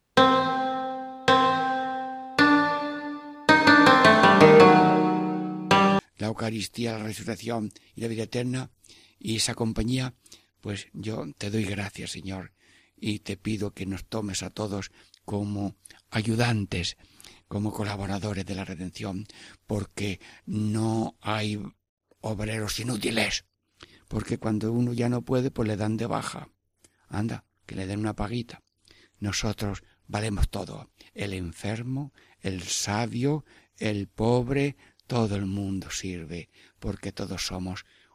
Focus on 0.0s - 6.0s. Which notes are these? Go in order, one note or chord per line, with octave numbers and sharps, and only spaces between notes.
C4
C4
D4
D#4
D4
C4
A3
G3
D#3
F#3
G3